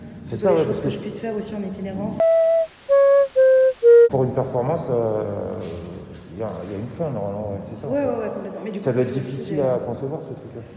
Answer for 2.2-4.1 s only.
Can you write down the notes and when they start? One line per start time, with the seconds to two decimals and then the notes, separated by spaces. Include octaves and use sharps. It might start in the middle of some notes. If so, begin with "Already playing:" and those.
Already playing: E5
2.89 C#5
3.36 C5
3.83 A#4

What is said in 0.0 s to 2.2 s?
C'est Ce ça, parce que que je puisse faire aussi en itinérance.